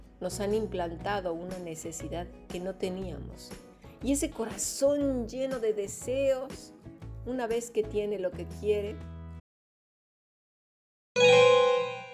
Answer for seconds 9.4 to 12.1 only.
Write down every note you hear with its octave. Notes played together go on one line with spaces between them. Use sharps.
B4 C5 G5 G#5 A#5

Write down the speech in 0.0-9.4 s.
nos han implantado una necesidad que no teníamos. Y ese corazón lleno de deseos, una vez que tiene lo que quiere,